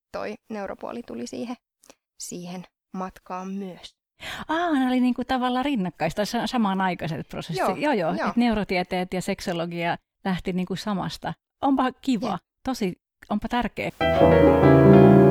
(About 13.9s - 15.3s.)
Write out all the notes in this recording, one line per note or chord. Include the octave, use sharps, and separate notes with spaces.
E2 E5 G5
E2 C#5 F5
A#4 C#5
C#4
G#4 C5
C#3 E4 G4
G3
C#4 F4
G3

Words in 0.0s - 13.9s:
toi neuropuoli tuli siihen, siihen matkaan myös. Ah, ne oli niinku tavallaan rinnakkaista samanaikaiset prosessit. Joo, joo, joo. joo. Et neurotieteet ja seksologia lähti niinku samasta. Onpa kiva. Ja. Tosi, onpa tärkeä